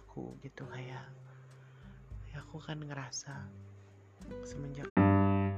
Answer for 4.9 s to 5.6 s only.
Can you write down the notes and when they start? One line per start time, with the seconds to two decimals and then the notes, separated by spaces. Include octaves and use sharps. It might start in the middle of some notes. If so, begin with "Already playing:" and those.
4.97 G2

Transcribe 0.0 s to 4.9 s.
aku gitu. Kayak ya aku kan ngerasa semenjak